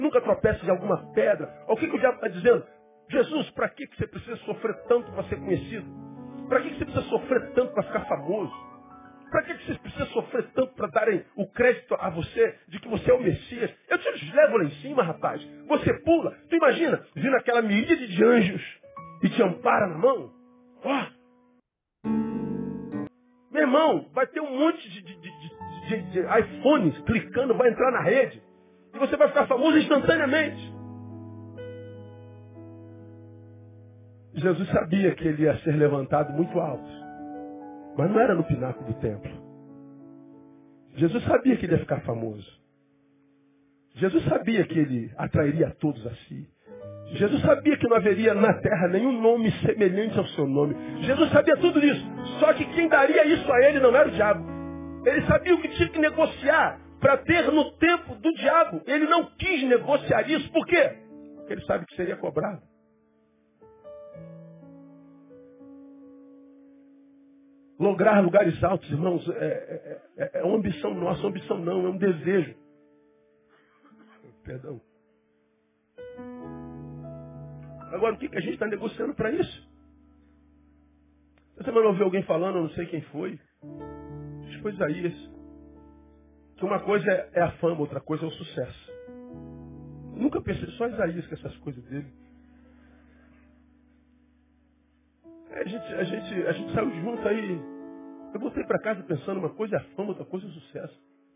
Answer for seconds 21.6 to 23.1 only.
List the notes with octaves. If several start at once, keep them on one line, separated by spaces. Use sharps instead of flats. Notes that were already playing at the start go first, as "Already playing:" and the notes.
D2 C#3 A3 A#3
G1
B2 D3 G#3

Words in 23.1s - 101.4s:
meu irmão, vai ter um monte de, de, de, de, iPhones clicando, vai entrar na rede. E você vai ficar famoso instantaneamente. Jesus sabia que ele ia ser levantado muito alto. Mas não era no pináculo do templo. Jesus sabia que ele ia ficar famoso. Jesus sabia que ele atrairia todos a si. Jesus sabia que não haveria na terra nenhum nome semelhante ao seu nome. Jesus sabia tudo isso. Só que quem daria isso a ele não era o diabo. Ele sabia o que tinha que negociar para ter no tempo do diabo. Ele não quis negociar isso. Por quê? Porque ele sabe que seria cobrado. Lograr lugares altos, irmãos, é, é, é, é uma ambição nossa, ambição não, é um desejo. Perdão. Agora, o que, que a gente está negociando para isso? Essa semana eu ouvi alguém falando, eu não sei quem foi. Acho que foi Isaías. Que uma coisa é, é a fama, outra coisa é o sucesso. nunca pensei, só Isaías com essas coisas dele. A gente, a, gente, a gente saiu junto aí. Eu voltei para casa pensando, uma coisa é a fama, outra coisa é o sucesso.